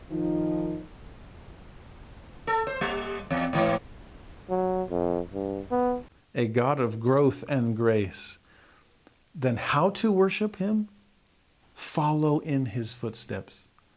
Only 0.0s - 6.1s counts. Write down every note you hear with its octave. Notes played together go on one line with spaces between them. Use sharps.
D#3 F3 D#4
A4
C5
G3
E2
G#2 E3
F#3
F2
G2
B3